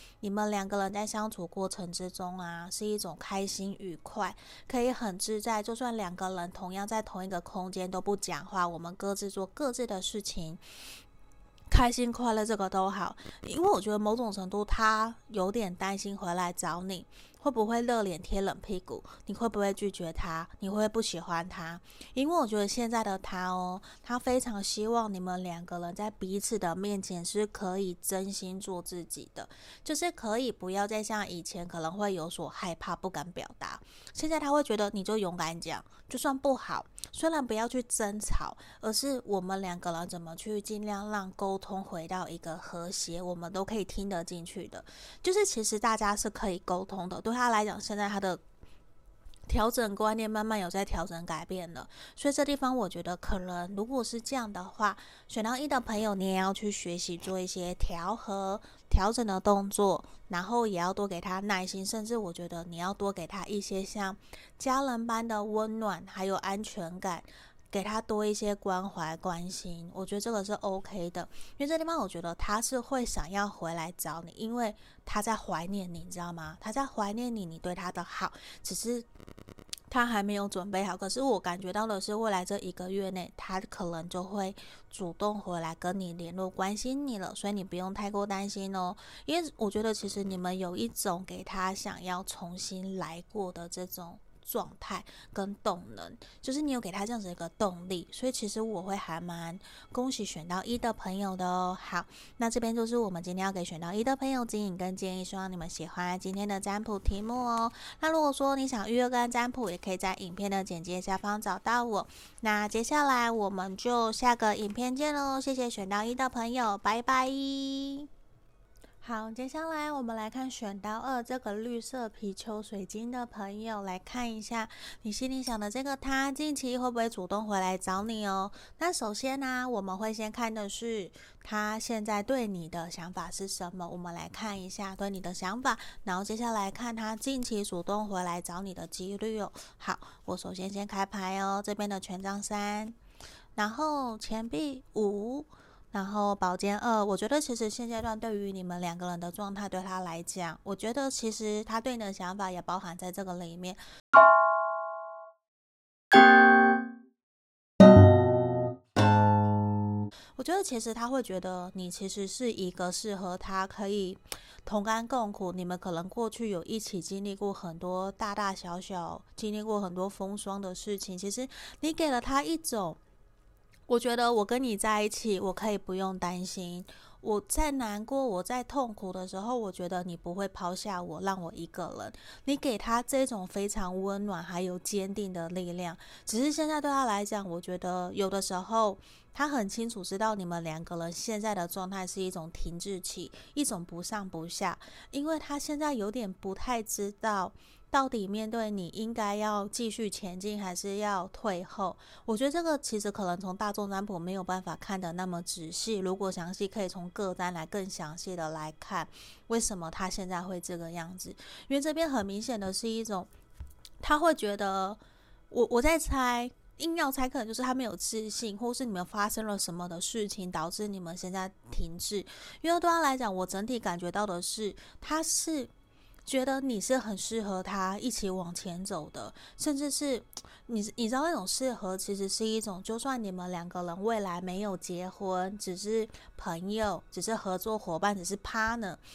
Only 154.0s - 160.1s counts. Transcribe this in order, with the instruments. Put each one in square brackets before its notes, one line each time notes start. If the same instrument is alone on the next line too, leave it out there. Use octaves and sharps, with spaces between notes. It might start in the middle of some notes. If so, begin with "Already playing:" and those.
[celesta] E5 G#5 C6 C#6 F6
[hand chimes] A#3 C4 G4 G5 G6 G#6
[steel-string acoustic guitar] F2 B2 D#5 [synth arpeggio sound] G3
[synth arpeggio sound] G2
[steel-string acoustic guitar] G#2 C5 A5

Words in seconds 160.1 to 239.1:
我觉得其实他会觉得你其实是一个适合他可以同甘共苦，你们可能过去有一起经历过很多大大小小，经历过很多风霜的事情。其实你给了他一种，我觉得我跟你在一起，我可以不用担心。我在难过，我在痛苦的时候，我觉得你不会抛下我，让我一个人。你给他这种非常温暖还有坚定的力量。只是现在对他来讲，我觉得有的时候他很清楚知道你们两个人现在的状态是一种停滞期，一种不上不下，因为他现在有点不太知道。到底面对你应该要继续前进还是要退后？我觉得这个其实可能从大众占卜没有办法看得那么仔细。如果详细可以从个单来更详细的来看，为什么他现在会这个样子？因为这边很明显的是一种，他会觉得我我在猜，硬要猜可能就是他没有自信，或是你们发生了什么的事情导致你们现在停滞。因为对他来讲，我整体感觉到的是他是。觉得你是很适合他一起往前走的，甚至是 你你知道那种适合，其实是一种，就算你们两个人未来没有结婚，只是朋友，只是合作伙伴，只是 partner，